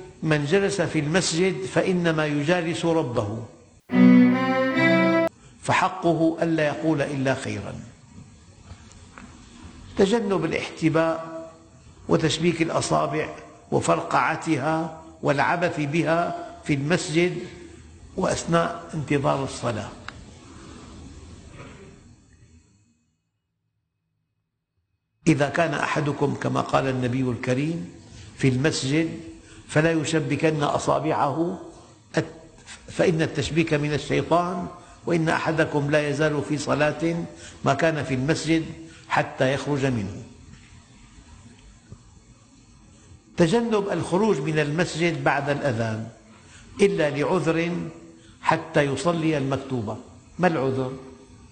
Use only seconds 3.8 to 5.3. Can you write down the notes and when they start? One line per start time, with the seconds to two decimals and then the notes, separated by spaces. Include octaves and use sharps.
3.92 B2 F#3 B3
4.34 C4
4.76 C3 F#3 E4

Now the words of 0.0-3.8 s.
من جلس في المسجد فإنما يجالس ربه